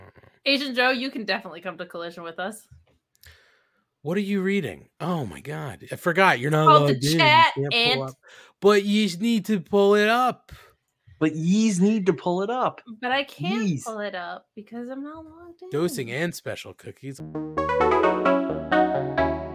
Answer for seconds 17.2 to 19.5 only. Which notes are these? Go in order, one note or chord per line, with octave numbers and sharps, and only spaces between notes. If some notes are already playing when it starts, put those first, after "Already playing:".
Already playing: D#2
D#3
D#2 C#5
B4
D#2 F#4 A4
E4 G#4
F#3 D#4 F#4
F#3 C#4 E4
D#2
F#3 D#4 F#4
C#3
D#2 C#4 E4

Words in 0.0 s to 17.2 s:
Uh, Asian Joe, you can definitely come to collision with us. What are you reading? Oh my god, I forgot. You're not Called the logged. You chat, can't pull and- up. But you need to pull it up. But yees need to pull it up. But I can't Yeez. pull it up because I'm not logged in. Dosing and special cookies.